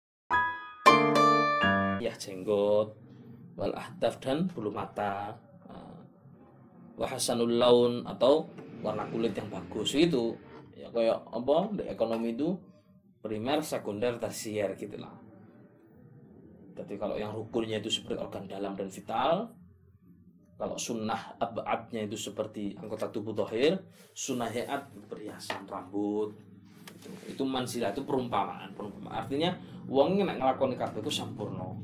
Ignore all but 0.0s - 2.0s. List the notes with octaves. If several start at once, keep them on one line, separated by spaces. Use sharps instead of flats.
B5 D#6 G#6
D3 A3 A#3 D5 C6 D6
D5
G2 G#6 F7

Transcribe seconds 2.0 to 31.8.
jenggot wal ahdaf dan bulu mata. Nah, wahasanul laun atau warna kulit yang bagus. Itu ya kayak apa di ekonomi itu primer sekunder tersier gitu lah jadi kalau yang rukunnya itu seperti organ dalam dan vital kalau sunnah abadnya itu seperti anggota tubuh tohir sunnah heat perhiasan rambut. Itu, itu mansilah itu perumpamaan perumpamaan. Artinya wong nek nglakoni kabeh iku sampurna.